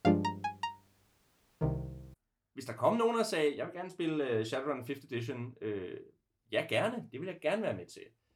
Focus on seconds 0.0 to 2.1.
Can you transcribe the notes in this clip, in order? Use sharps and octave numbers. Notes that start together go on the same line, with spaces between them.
G2 F3 G#3 D4 F4 F5
A#5
G#5
A#5
C2 C3 D#3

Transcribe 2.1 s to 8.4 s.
hvis der kom nogen og sagde, jeg vil gerne spille uh, Shadowrun 5th Edition, øh, ja gerne, det vil jeg gerne være med til.